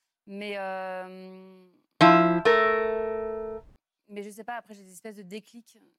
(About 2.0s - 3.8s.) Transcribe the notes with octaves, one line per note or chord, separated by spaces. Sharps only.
F3 E4
A3 A#4